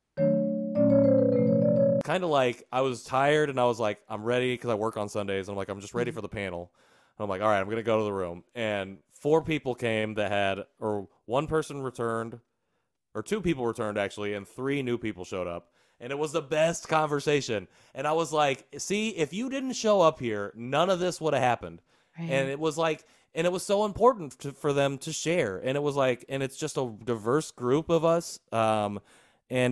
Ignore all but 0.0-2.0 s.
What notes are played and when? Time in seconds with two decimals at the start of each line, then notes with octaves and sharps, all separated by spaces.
0.17 D#3 F#3 A3 D4 C#5
0.75 A#2 F#3 A3 C#4 D5
0.90 C#5
1.04 C5
1.18 B4
1.32 C3 F3 A3 B4
1.47 C#5
1.62 D5
1.76 C#5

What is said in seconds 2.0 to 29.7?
kind of like, I was tired and I was like, I'm ready because I work on Sundays. And I'm like, I'm just ready mm-hmm. for the panel. And I'm like, all right, I'm going to go to the room. And four people came that had, or one person returned, or two people returned actually, and three new people showed up and it was the best conversation. And I was like, see, if you didn't show up here, none of this would have happened. Right. And it was like, and it was so important to, for them to share. And it was like, and it's just a diverse group of us. Um, and